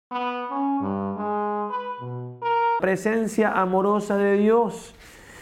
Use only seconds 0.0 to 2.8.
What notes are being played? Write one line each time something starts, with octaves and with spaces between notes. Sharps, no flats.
B3
C#4
G2
G#3
B4
B2
A#4